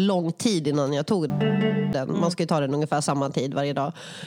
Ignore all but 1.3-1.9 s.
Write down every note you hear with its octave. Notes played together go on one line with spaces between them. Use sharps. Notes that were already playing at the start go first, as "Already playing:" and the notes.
Already playing: G2 D3
A3
A3